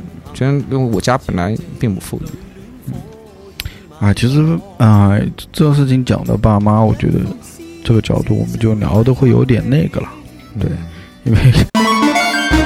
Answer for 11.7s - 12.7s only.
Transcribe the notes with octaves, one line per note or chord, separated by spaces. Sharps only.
A3 B5
C#6
D4
F5 C#7
G6
A#1 D#4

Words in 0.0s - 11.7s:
虽然因为我家本来并不富裕，啊，其实啊、这种事情讲到爸妈，我觉得这个角度我们就聊的会有点那个了，对，因为